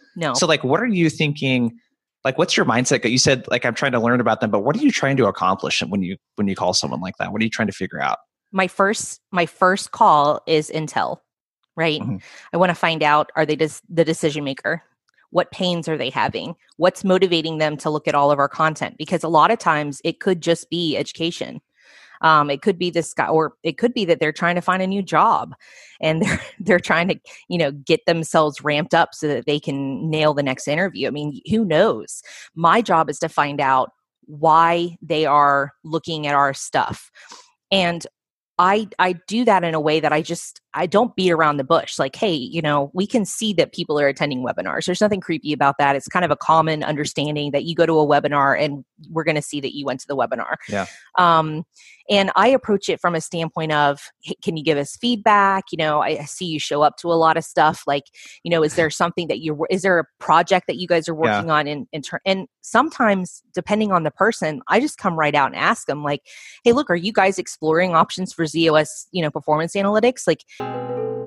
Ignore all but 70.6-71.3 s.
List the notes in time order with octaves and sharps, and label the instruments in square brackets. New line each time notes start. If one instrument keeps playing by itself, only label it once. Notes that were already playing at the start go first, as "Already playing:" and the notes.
Already playing: [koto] B2 G#3 C4
[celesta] B4
B4
A4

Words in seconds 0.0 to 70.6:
no So, like, what are you thinking? Like, what's your mindset? You said like I'm trying to learn about them, but what are you trying to accomplish when you when you call someone like that? What are you trying to figure out? my first my first call is intel right Mhm. i want to find out are they des- the decision maker what pains are they having what's motivating them to look at all of our content because a lot of times it could just be education um, it could be this guy or it could be that they're trying to find a new job and they're they're trying to you know get themselves ramped up so that they can nail the next interview. I mean who knows? My job is to find out why they are looking at our stuff. And I I do that in a way that I just I don't beat around the bush. Like, hey, you know, we can see that people are attending webinars. There's nothing creepy about that. It's kind of a common understanding that you go to a webinar and we're going to see that you went to the webinar. Yeah. Um, and I approach it from a standpoint of, hey, can you give us feedback? You know, I, I see you show up to a lot of stuff. Like, you know, is there something that you're is there a project that you guys are Yeah. working on in in ter- and sometimes depending on the person, I just come right out and ask them like hey look are you guys exploring options for z/OS you know performance analytics like